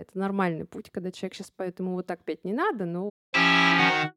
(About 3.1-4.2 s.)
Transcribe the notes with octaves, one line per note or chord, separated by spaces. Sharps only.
F3 C#4 E4 G4
D#3 F#4